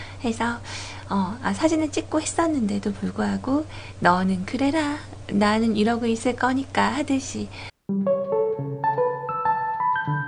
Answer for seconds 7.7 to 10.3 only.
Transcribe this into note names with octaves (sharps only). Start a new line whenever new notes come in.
G3
C#5
A4
C#3
A5
B4
E6
A5
B5
G6
D3